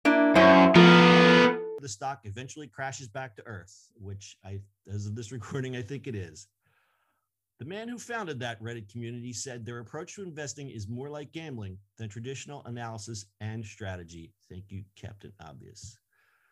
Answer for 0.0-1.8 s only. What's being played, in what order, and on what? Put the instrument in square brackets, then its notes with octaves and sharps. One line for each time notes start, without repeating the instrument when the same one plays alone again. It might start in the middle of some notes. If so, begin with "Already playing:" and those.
[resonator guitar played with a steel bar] A#3 D4 E4
[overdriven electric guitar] F#2 [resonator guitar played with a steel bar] C#4 E4 C5
[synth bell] F3 F4 [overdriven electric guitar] B3 A#4 [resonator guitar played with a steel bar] A4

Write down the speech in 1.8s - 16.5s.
the stock eventually crashes back to earth, which I, as of this recording, I think it is. The man who founded that Reddit community said their approach to investing is more like gambling than traditional analysis and strategy. Thank you, Captain Obvious.